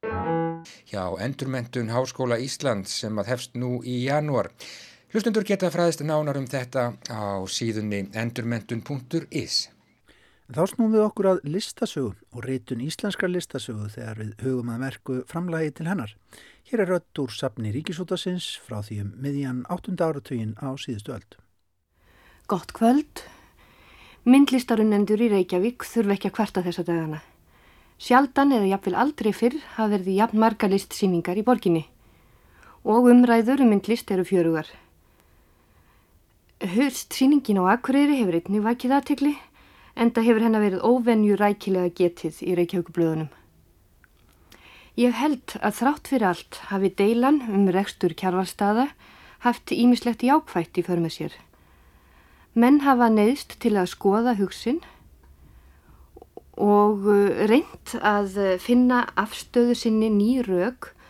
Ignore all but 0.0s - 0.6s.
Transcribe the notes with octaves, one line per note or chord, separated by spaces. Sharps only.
A3
F#2
A#3
E3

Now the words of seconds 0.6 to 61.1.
hjá Endurmentun Háskóla Ísland sem að hefst nú í janúar. Hlustundur geta fræðist nánar um þetta á síðunni endurmentun.is. Þá snúum við okkur að listasögu og reytun íslenskar listasögu þegar við hugum að merku framlægi til hennar. Hér er rött úr sapni Ríkisútasins frá því um miðjan 8. áratugin á síðustu öld. Gott kvöld. Myndlistarunendur í Reykjavík þurfi ekki að kvarta þessa dagana. Sjaldan eða jafnvel aldrei fyrr hafa verið jafn marga listsýningar í borginni og umræður um myndlist eru fjörugar. Hörst sýningin á Akureyri hefur einni vakið aðtegli enda hefur hennar verið óvenju rækilega getið í Reykjavíkublöðunum. Ég held að þrátt fyrir allt hafi deilan um rekstur kjarvalstaða haft ímislegt jákvætt í förmið sér. Menn hafa neyðst til að skoða hugsin og uh, reynd að finna afstöðu sinni ný rauk